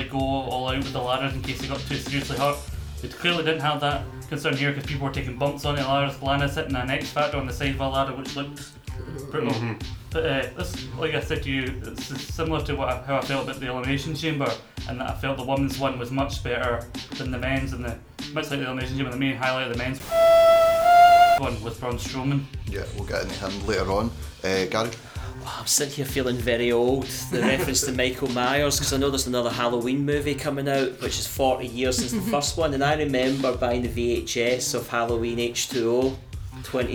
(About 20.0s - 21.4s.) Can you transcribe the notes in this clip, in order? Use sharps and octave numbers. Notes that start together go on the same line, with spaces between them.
E5
F5